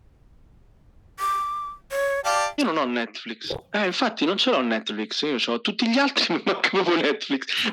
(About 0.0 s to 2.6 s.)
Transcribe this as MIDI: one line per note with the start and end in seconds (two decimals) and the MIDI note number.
1.20 1.68 86
1.92 2.20 73
2.25 2.46 67
2.25 2.46 74
2.25 2.46 77
2.25 2.46 81